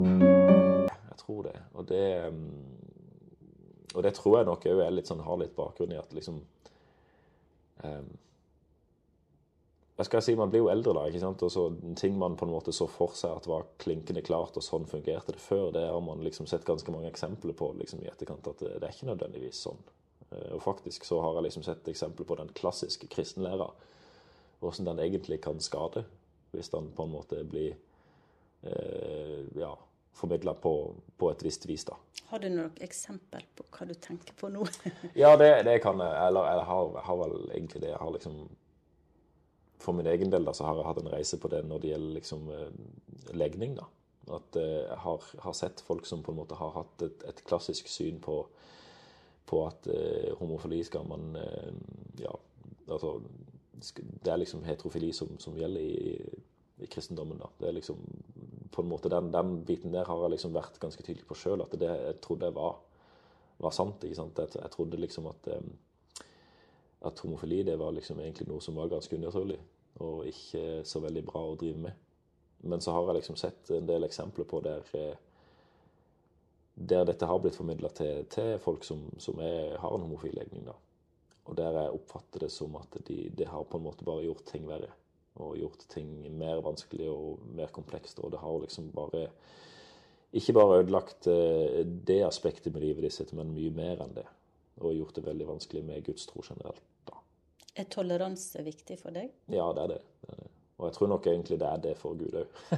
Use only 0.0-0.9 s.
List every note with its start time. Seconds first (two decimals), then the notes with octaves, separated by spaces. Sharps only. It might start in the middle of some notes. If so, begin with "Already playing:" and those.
Already playing: F#2
0.21 C#4 C#5
0.48 G3 D5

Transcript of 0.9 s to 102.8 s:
Jeg tror det. Og det mm, Og det tror jeg nok òg sånn, har litt bakgrunn i at liksom um, Hva skal jeg si, man blir jo eldre da, ikke sant? Og så ting man på en måte så for seg at var klinkende klart, og sånn fungerte det før, det har man liksom sett ganske mange eksempler på liksom i etterkant, at det, det er ikke nødvendigvis sånn. Eh, Og faktisk så har jeg liksom sett eksempler på den klassiske kristenlæra, hvordan den egentlig kan skade, hvis den på en måte blir eh, ja, formidla på, på et visst vis, da. Har du noen eksempel på hva du tenker på nå? Ja, det, det kan jeg. Eller jeg har, jeg har vel egentlig det. Jeg har liksom For min egen del da, så har jeg hatt en reise på det når det gjelder liksom eh, legning, da. At eh, jeg har, har sett folk som på en måte har hatt et, et klassisk syn på, på at eh, homofili skal man eh, Ja, altså Det er liksom heterofili som, som gjelder i, i kristendommen, da. Det er liksom på en måte Den, den biten der har jeg liksom vært ganske tydelig på sjøl, at det jeg trodde jeg var var sant. ikke sant? Jeg, jeg trodde liksom at, eh, at homofili det var liksom egentlig noe som var ganske unaturlig, og ikke så veldig bra å drive med. Men så har jeg liksom sett en del eksempler på der, eh, der dette har blitt formidla til, til folk som, som er, har en homofil legning. da. Og der jeg oppfatter det som at de, det har på en måte bare gjort ting verre. Og gjort ting mer vanskelig og mer komplekst. Og det har liksom bare ikke bare ødelagt eh, det aspektet med livet ditt, men mye mer enn det. Og gjort det veldig vanskelig med gudstro generelt. da. Er toleranse viktig for deg? Ja, det er det. det, er det. Og jeg tror nok egentlig det er det for Gud òg,